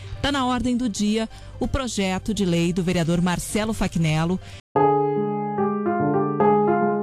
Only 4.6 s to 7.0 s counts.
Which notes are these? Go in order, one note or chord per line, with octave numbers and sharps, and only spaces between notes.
D3 G#4
G#3
G#3 G4
F4
D3
G4
G#3 G#4
F4
G#3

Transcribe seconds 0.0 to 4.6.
Está na ordem do dia o projeto de lei do vereador Marcelo Facnello,